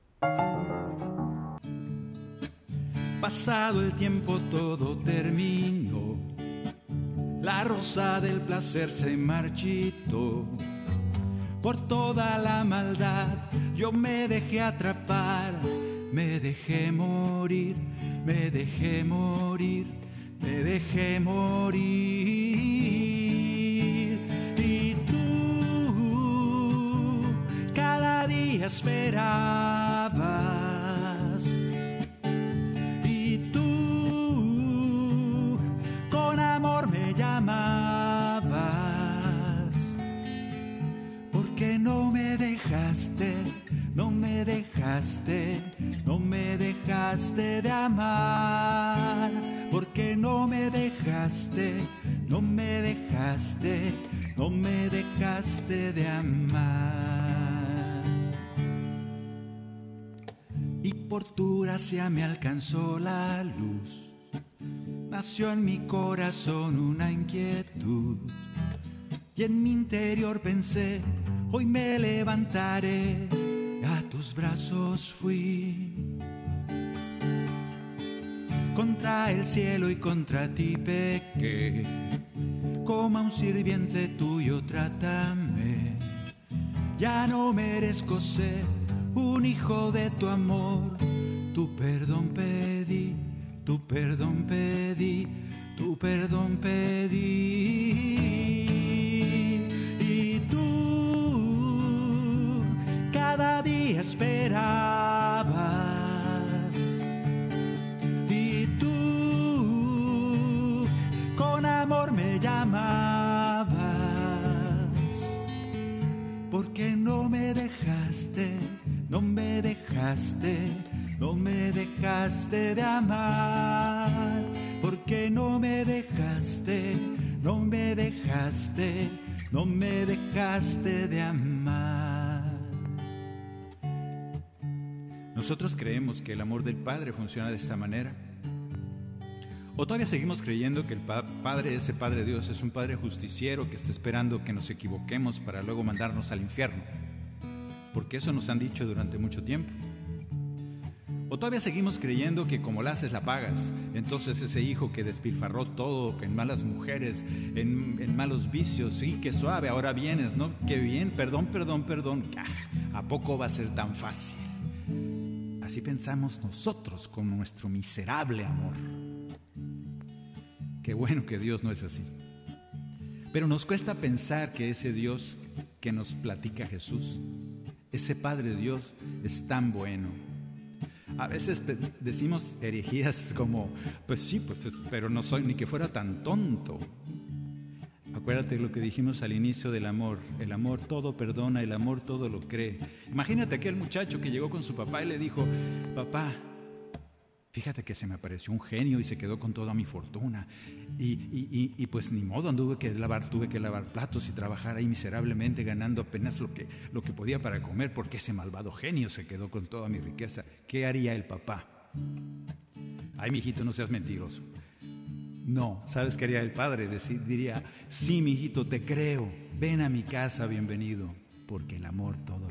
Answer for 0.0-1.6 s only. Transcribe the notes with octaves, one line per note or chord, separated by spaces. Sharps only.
D#3 C#5 F5
F#3 F5 A5
F2
F2
D#3
F#3
D#2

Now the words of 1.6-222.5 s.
Pasado el tiempo todo terminó. La rosa del placer se marchitó por toda la maldad. Yo me dejé atrapar, me dejé morir, me dejé morir, me dejé morir. Y tú cada día esperabas. No me dejaste de amar, porque no me dejaste, no me dejaste, no me dejaste de amar. Y por tu gracia me alcanzó la luz, nació en mi corazón una inquietud. Y en mi interior pensé, hoy me levantaré, a tus brazos fui. Contra el cielo y contra ti pequé, como a un sirviente tuyo trátame. Ya no merezco ser un hijo de tu amor, tu perdón pedí, tu perdón pedí, tu perdón pedí. Día esperabas. Y tú con amor me llamabas. Porque no me dejaste, no me dejaste, no me dejaste de amar. Porque no me dejaste, no me dejaste, no me dejaste de amar. Nosotros creemos que el amor del Padre funciona de esta manera. ¿O todavía seguimos creyendo que el pa- Padre, ese Padre Dios, es un Padre justiciero que está esperando que nos equivoquemos para luego mandarnos al infierno? Porque eso nos han dicho durante mucho tiempo. ¿O todavía seguimos creyendo que como la haces la pagas? Entonces ese hijo que despilfarró todo en malas mujeres, en, en malos vicios, sí, qué suave, ahora vienes, ¿no? Qué bien, perdón, perdón, perdón. Ah, ¿A poco va a ser tan fácil? Así pensamos nosotros con nuestro miserable amor. Qué bueno que Dios no es así. Pero nos cuesta pensar que ese Dios que nos platica Jesús, ese Padre Dios, es tan bueno. A veces decimos herejías como, pues sí, pues, pero no soy ni que fuera tan tonto. Acuérdate lo que dijimos al inicio del amor. El amor todo perdona, el amor todo lo cree. Imagínate aquel muchacho que llegó con su papá y le dijo, papá, fíjate que se me apareció un genio y se quedó con toda mi fortuna. Y, y- y- pues ni modo, anduve que lavar, tuve que lavar platos y trabajar ahí miserablemente ganando apenas lo que, lo que podía para comer porque ese malvado genio se quedó con toda mi riqueza. ¿Qué haría el papá? Ay, mijito, no seas mentiroso. No, ¿sabes qué haría el padre? diría, sí, mijito, te creo. Ven a mi casa, bienvenido, porque el amor todo